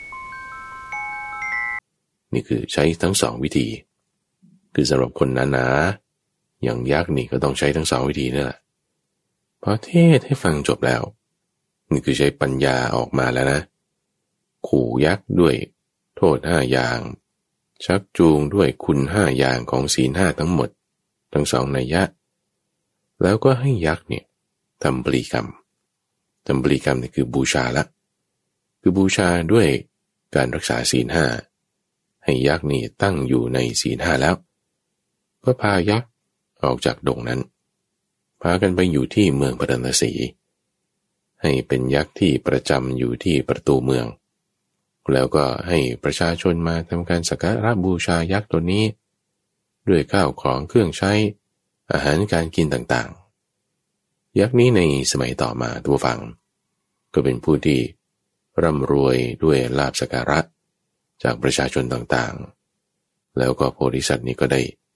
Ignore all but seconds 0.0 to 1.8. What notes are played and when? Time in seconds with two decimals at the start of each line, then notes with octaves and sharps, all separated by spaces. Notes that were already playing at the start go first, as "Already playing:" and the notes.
Already playing: C#7
0.12 C6
0.32 G6
0.52 E6
0.72 C6
0.92 G#5 C#7
1.12 G6
1.33 E6
1.42 C7
1.52 C6 B6